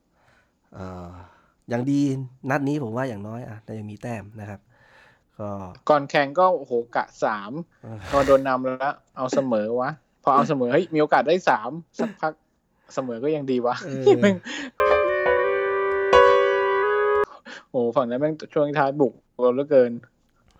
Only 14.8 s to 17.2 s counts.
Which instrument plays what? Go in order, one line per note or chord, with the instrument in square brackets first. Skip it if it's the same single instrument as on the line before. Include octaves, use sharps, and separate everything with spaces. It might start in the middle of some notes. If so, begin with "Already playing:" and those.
Already playing: [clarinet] G#4 [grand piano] C5 D5
[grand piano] C5 D5
[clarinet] F4
F#4
[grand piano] B4 C#5
[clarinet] F#4
G4
[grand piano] B4 C#5
[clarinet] G#4